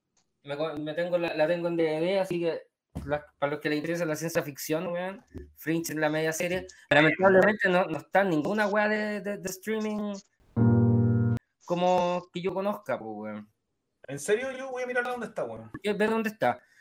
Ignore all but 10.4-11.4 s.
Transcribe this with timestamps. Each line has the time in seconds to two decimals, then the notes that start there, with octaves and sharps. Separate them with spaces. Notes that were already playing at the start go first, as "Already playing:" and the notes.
10.57 G2 A#2